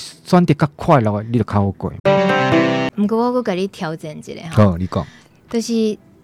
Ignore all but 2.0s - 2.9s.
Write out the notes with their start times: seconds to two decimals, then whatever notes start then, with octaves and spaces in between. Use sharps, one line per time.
2.05 D3 G3
2.17 F#3
2.29 D3 C4
2.40 C3
2.52 C3 E3